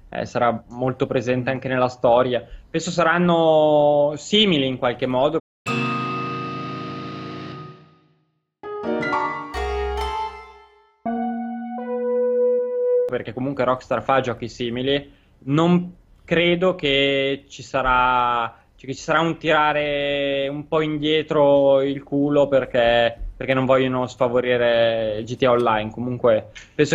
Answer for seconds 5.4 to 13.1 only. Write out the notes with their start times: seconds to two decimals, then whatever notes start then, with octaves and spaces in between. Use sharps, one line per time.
5.67 C3 D#3 F#3 A#3 F#4 F5 D#6 E7
8.63 G#4
8.83 A#3 D#4 F#4 D5
8.99 D3 F6 B6
9.12 A5 A#5 C#6 D6
9.54 C2 F#4 G#4 A#4 F5
9.97 A4 C6
11.06 A#3 F#5
11.78 B4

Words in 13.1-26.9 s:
perché comunque Rockstar fa giochi simili. Non credo che ci sarà, cioè che ci sarà un tirare un po' indietro il culo perché, perché non vogliono sfavorire GTA Online. Comunque penso